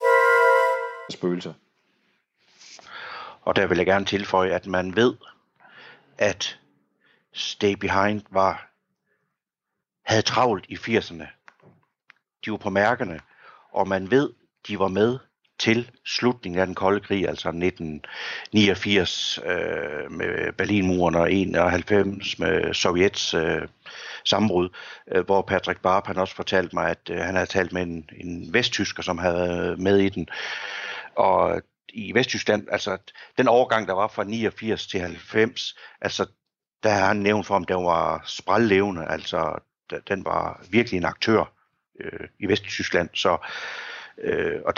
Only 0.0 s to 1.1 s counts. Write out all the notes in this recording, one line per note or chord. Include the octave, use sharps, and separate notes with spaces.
A#4 C5 E5 B5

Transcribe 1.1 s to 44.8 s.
spøgelser. Og der vil jeg gerne tilføje, at man ved, at Stay Behind var havde travlt i 80'erne. De var på mærkerne, og man ved, de var med til slutningen af den kolde krig, altså 1989 øh, med Berlinmuren og 91 med Sovjets øh, sammenbrud, øh, hvor Patrick Barb han også fortalte mig, at øh, han havde talt med en, en vesttysker, som havde været med i den. Og i Vesttyskland, altså den overgang, der var fra 89 til 90, altså der har han nævnt for, om den var sprællevende, altså den var virkelig en aktør øh, i Vesttyskland, så øh, og